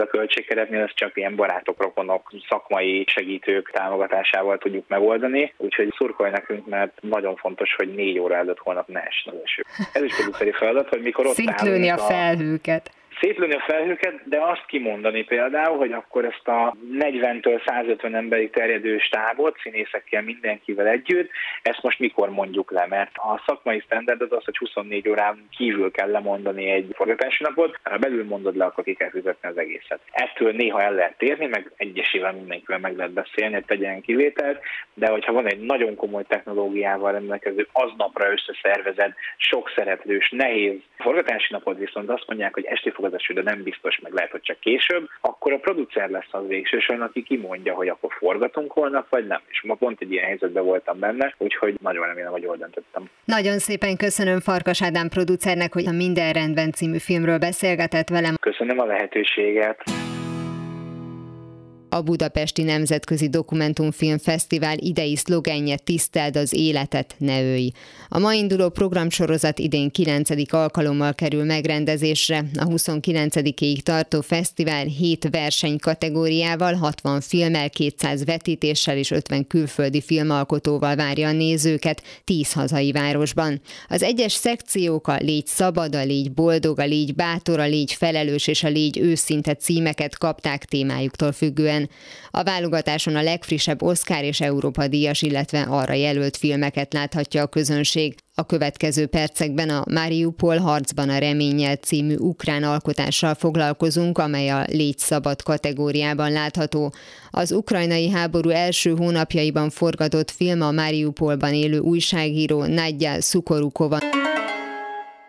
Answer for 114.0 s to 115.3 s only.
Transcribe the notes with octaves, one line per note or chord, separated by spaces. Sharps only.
D4
C#4
D#4
A3
G#4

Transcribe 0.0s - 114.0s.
a költségkeretnél ezt csak ilyen barátok, rokonok, szakmai segítők támogatásával tudjuk megoldani, úgyhogy szurkolj nekünk, mert nagyon fontos, hogy négy óra előtt holnap ne essen az eső. Ez is produceri feladat, hogy mikor ott Sziklőni a felhőket szétlőni a felhőket, de azt kimondani például, hogy akkor ezt a 40-től 150 emberig terjedő stábot, színészekkel mindenkivel együtt, ezt most mikor mondjuk le, mert a szakmai standard az az, hogy 24 órán kívül kell lemondani egy forgatási napot, ha belül mondod le, akkor ki kell fizetni az egészet. Ettől néha el lehet térni, meg egyesével mindenkivel meg lehet beszélni, hogy tegyen kivételt, de hogyha van egy nagyon komoly technológiával rendelkező, aznapra összeszervezed, sok szereplős, nehéz forgatási napot, viszont azt mondják, hogy esti eső, de nem biztos, meg lehet, hogy csak később, akkor a producer lesz az végsősorban, aki kimondja, hogy akkor forgatunk holnap, vagy nem. És ma pont egy ilyen helyzetben voltam benne, úgyhogy nagyon remélem, hogy jól döntöttem. Nagyon szépen köszönöm Farkas Ádám producernek, hogy a Minden rendben című filmről beszélgetett velem. Köszönöm a lehetőséget. A Budapesti Nemzetközi Dokumentumfilm Fesztivál idei szlogenje Tiszteld az életet, ne őj. A ma induló programsorozat idén 9. alkalommal kerül megrendezésre. A 29-ig tartó fesztivál 7 verseny kategóriával, 60 filmmel, 200 vetítéssel és 50 külföldi filmalkotóval várja a nézőket 10 hazai városban. Az egyes szekciók a Légy szabad, a Légy boldog, a Légy bátor, a Légy felelős és a Légy őszinte címeket kapták témájuktól függően. A válogatáson a legfrissebb Oscar és Európa díjas, illetve arra jelölt filmeket láthatja a közönség. A következő percekben a Mariupol harcban a reményel című ukrán alkotással foglalkozunk, amely a Légy Szabad kategóriában látható. Az ukrajnai háború első hónapjaiban forgatott film a Mariupolban élő újságíró Nagyja Szukorukova